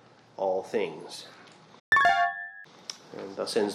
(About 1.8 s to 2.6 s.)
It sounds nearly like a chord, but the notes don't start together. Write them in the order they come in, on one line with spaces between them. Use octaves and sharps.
A6 C#6 G#6 F5 G5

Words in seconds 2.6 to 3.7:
And thus ends